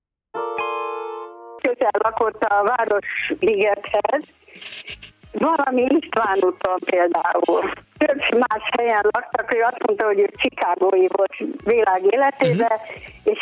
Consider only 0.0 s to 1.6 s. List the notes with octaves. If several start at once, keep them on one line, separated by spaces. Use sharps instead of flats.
F4 A4 A#4 D5
G#5 C6